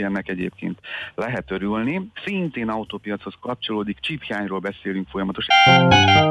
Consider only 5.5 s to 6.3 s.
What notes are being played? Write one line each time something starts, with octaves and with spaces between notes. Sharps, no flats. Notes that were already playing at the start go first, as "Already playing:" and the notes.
Already playing: F5 G5
C3 F3
G2 F#5 G#5
F5 G5
D#3